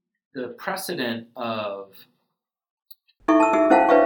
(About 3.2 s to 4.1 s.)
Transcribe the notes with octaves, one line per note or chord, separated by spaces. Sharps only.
D#4 E4 A4 E5 C#6
A5 E6
D#4 F#4 G#4 E5 E6
C#4 E4 C5 F5 F#5 A5
D4 B4 C#5 E5 F5 C#6